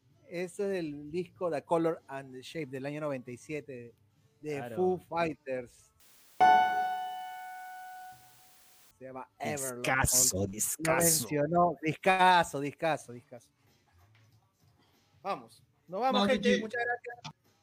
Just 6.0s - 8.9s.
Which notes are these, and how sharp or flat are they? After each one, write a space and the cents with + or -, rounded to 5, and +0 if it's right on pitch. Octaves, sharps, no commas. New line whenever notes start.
F#5 +0 A5 +0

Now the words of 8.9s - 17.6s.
Se llama Everlong. Discaso, discaso. mencionó. Discaso, discaso, discaso. Vamos. Nos vamos, Vamos, gente. Muchas gracias